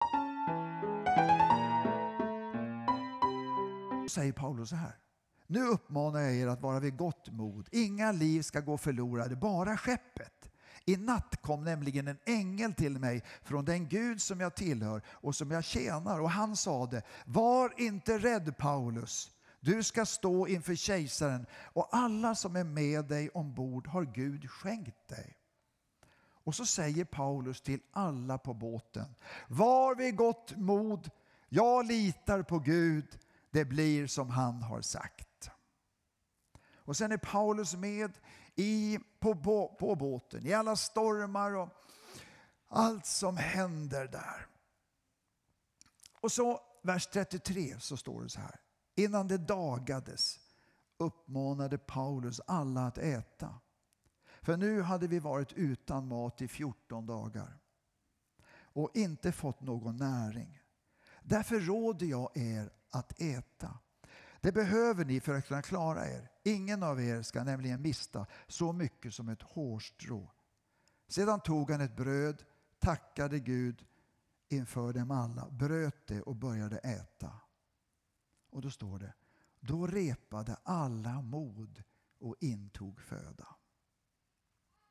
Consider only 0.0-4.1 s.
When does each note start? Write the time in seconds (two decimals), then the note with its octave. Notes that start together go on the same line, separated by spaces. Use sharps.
0.01 A#5
0.13 C#4 A5
0.47 E3
0.82 G#3
1.06 F#5
1.16 E3 G5
1.29 G#5
1.40 A5
1.50 A#2 A#5
1.85 A3
2.20 A3
2.53 A#2
2.88 C4 B5
3.22 C3 B5
3.57 G3
3.91 C4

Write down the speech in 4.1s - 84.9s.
säger Paulus så här. Nu uppmanar jag er att vara vid gott mod. Inga liv ska gå förlorade, bara skeppet. I natt kom nämligen en ängel till mig från den Gud som jag tillhör och som jag tjänar och han sade Var inte rädd Paulus. Du ska stå inför kejsaren och alla som är med dig ombord har Gud skänkt dig. Och så säger Paulus till alla på båten. Var vid gott mod. Jag litar på Gud. Det blir som han har sagt. Och sen är Paulus med i, på, på, på båten i alla stormar och allt som händer där. Och så vers 33 så står det så här. Innan det dagades uppmanade Paulus alla att äta. För nu hade vi varit utan mat i 14 dagar och inte fått någon näring. Därför råder jag er att äta. Det behöver ni för att kunna klara er. Ingen av er ska nämligen mista så mycket som ett hårstrå. Sedan tog han ett bröd, tackade Gud inför dem alla, bröt det och började äta. Och då står det, då repade alla mod och intog föda.